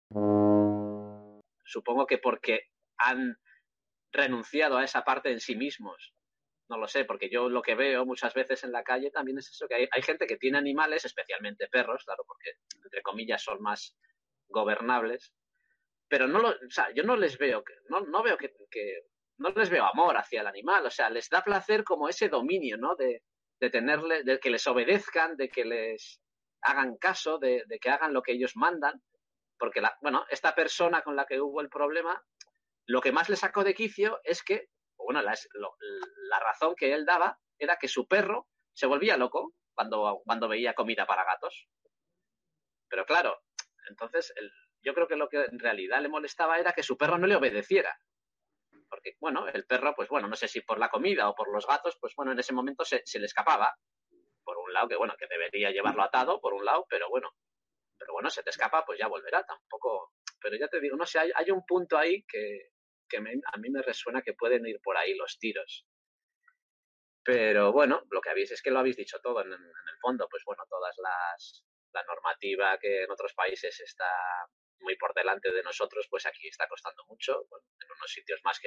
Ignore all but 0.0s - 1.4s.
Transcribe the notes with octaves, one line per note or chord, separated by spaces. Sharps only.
G#2